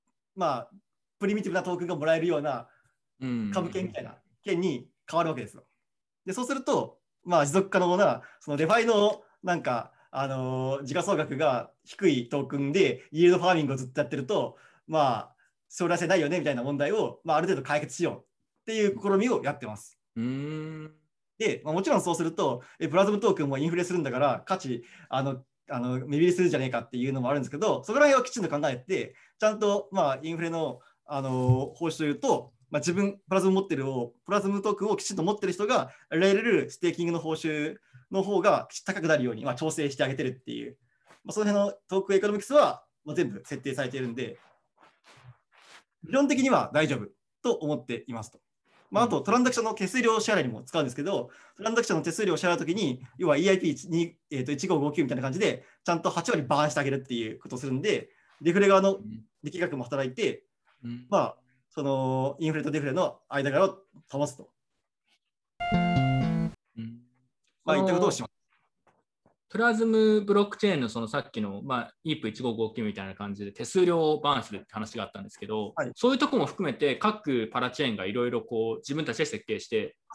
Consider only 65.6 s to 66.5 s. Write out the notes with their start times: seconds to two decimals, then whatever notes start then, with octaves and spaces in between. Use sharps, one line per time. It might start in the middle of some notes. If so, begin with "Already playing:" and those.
Already playing: F5
65.72 F3 A3
65.96 C3
66.21 E3 A3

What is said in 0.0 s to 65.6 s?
まあ、プリミティブなトークンがもらえるようなうん株券みたいな券に変わるわけですよ。で、そうすると、まあ、持続可能な、その DeFi のなんか、あのー時価総額が低いトークンで、イールドファーミングをずっとやってると、まあ、将来性ないよねみたいな問題を、まあ、ある程度解決しようっていう試みをやってます。うーん。で、まあ、もちろんそうすると、えプラズムトークンもインフレするんだから、価値、あの、あの目減りするじゃねえかっていうのもあるんですけど、そこら辺はきちんと考えて、ちゃんと、まあ、インフレの、あの報酬というと、まあ、自分、プラズム持ってるを、プラズムトークンをきちんと持ってる人が、得られるステーキングの報酬の方が高くなるように、まあ、調整してあげてるっていう、まあ、その辺のトークンエコノミクスは、まあ、全部設定されているんで、理論的には大丈夫と思っていますと。まあ、あと、トランザクションの手数料支払いにも使うんですけど、トランザクションの手数料を支払うときに、要は EIP に、えー、と1559みたいな感じで、ちゃんと8割バーンしてあげるっていうことをするんで、デフレ側の 力学も働いて、まあ、そのインフレとデフレの間柄を保つと。